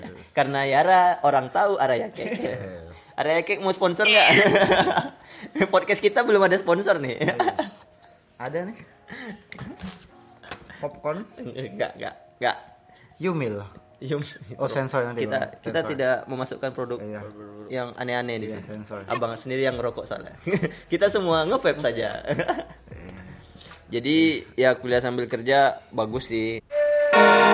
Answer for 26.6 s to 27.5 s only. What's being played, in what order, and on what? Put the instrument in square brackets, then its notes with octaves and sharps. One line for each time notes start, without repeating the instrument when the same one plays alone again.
[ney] D5
[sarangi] G#3 [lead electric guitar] F4 F#4 [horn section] A#4